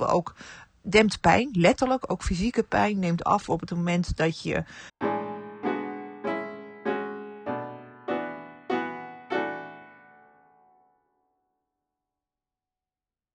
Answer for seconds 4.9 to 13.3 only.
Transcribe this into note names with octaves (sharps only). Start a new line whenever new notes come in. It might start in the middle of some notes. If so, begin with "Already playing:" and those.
A2 E3 G#3 D4
D3 G#3 B3 F#4
G#3 C#4 E4
G#3 C#4 F#4
B2 A3 D4
E3 B3 D4 F#4
E3 B3 F#4
E3 A3 D4 F#4 A4